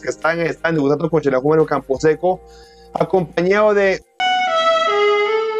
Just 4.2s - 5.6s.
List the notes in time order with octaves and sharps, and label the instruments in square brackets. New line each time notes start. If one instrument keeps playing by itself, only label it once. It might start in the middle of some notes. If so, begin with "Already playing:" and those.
Already playing: [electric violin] F#5
E5
G#4
A4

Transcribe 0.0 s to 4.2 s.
que están, están debutando con Campo Camposeco, acompañado de